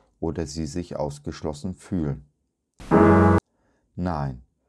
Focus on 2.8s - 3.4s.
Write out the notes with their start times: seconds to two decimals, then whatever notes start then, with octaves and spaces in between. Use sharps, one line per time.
2.91 F#2 E3 G#3